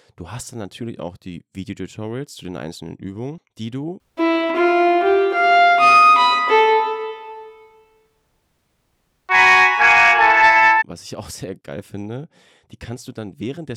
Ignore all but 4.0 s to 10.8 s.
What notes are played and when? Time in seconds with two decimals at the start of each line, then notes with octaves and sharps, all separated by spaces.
4.18 E4
4.56 F4
5.03 G4
5.34 F5
5.80 D#6
6.18 B5
6.49 A4
9.31 F#4 G#5 A#5 B5
9.80 A#3 F#4 G#5
10.18 E4 A4 A5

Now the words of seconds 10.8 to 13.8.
was ich auch sehr geil finde, die kannst du dann während der